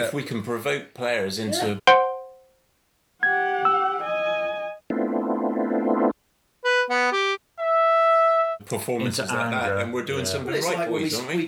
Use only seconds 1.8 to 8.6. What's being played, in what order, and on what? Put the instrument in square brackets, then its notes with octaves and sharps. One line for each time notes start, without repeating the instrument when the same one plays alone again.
[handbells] C5 F#5 C6 D7
[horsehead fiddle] G4 F#5 [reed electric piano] G#6
[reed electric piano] E6
[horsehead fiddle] D#5 G#5
[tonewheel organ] A3 B3 C4 D4 E4 F4
[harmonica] B4
B3
G4
[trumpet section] E5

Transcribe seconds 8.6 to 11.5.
performances Into like that, anger. and we're doing Yeah. something But it's right, like when we, boys, aren't we we?